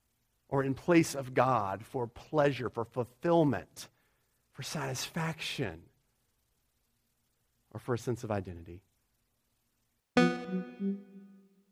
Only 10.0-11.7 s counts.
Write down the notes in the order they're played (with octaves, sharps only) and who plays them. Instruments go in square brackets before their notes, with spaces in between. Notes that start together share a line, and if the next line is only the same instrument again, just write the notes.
[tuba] F3 [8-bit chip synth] B3
[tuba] F#3
G3